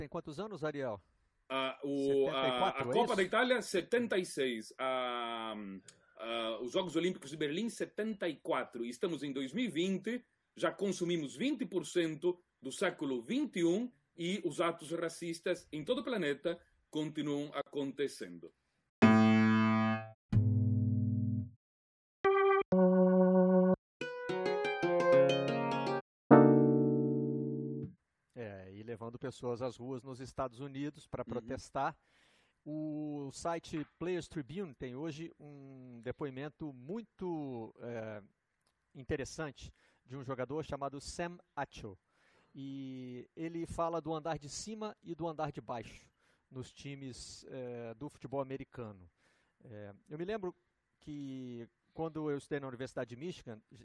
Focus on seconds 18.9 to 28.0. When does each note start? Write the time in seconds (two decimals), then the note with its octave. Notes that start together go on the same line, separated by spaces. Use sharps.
19.02 A2
20.32 G#2 B2
22.25 G4
22.72 F#3
24.01 B4
24.29 F#3
24.46 G#4
24.64 G5
24.83 F3
25.00 C5
25.12 C#3
25.29 D#5
25.48 A#3
25.71 C#4
25.87 G4
26.31 C#3 A#3 D4 D#4 F#4 A4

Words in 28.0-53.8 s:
É, e levando pessoas às ruas nos Estados Unidos para uhum. protestar. O site Players Tribune tem hoje um depoimento muito é, interessante de um jogador chamado Sam Acho. E ele fala do andar de cima e do andar de baixo nos times é, do futebol americano. É, eu me lembro que quando eu estudei na Universidade de Michigan,